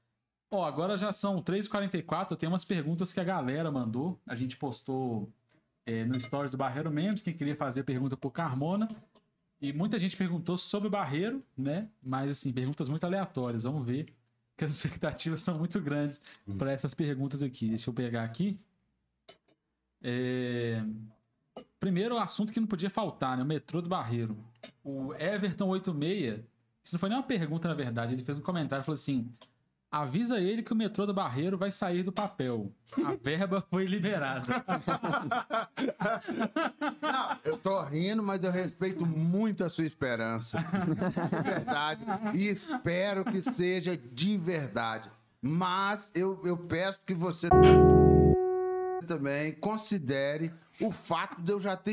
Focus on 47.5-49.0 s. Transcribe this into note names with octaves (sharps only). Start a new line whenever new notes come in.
D#2 C#3 E3 G#3 F#4